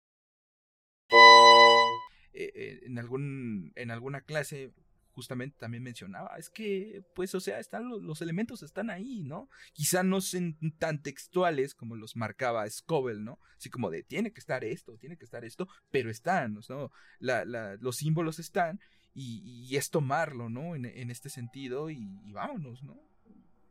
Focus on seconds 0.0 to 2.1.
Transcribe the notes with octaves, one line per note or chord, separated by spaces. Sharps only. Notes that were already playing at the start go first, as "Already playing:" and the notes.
A#2 B5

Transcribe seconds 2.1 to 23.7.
eh, eh, en, algún, en alguna clase justamente también mencionaba, es que, pues, o sea, están los, elementos están ahí, ¿no? Quizá no son tan textuales como los marcaba Scoville, ¿no? Así como de, tiene que estar esto, tiene que estar esto, pero están, ¿no? La, la, los símbolos están y, es tomarlo, ¿no? En, en este sentido y, y vámonos, ¿no?